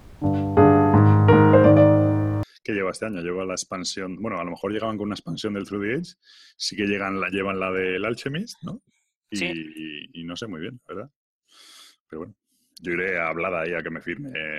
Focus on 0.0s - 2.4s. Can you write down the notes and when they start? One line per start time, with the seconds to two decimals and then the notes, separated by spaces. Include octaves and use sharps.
0.21 G2 D3
0.57 G2 D3 G#4
0.94 G#2 D#3
1.28 G#2 D#3 A#4
1.53 C5
1.64 G#2 D#3 D5
1.77 D5